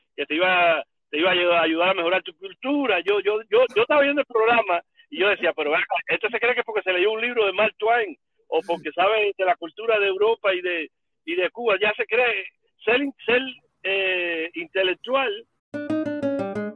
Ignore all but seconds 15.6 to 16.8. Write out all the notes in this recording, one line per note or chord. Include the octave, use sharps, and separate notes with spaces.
D4
D#4
D4
C#4
G3
G#3